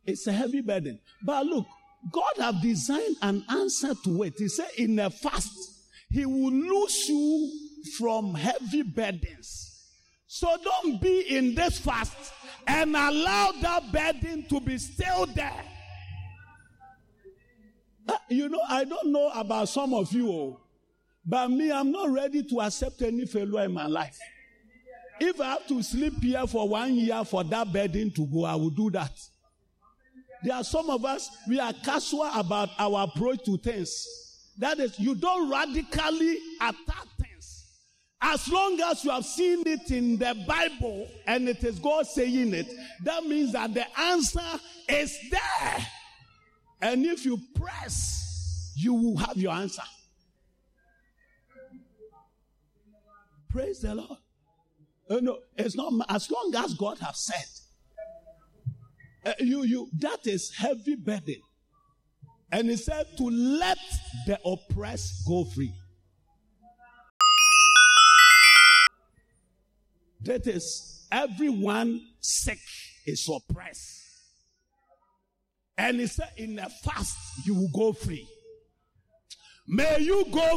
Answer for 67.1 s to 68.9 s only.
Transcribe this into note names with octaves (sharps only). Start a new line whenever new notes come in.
D#6
D#7
E7
F#6
E6
B6
C7
D7
F6